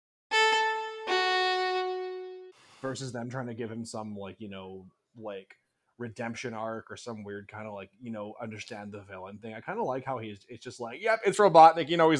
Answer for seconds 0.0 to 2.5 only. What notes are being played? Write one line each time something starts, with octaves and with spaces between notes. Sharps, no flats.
A4
F#4